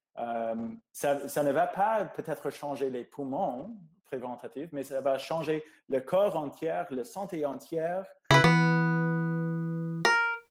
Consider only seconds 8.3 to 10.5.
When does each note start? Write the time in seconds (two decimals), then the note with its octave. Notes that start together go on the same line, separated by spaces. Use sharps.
8.31 C#3 E4 B4
8.44 E3 B3
10.05 A#4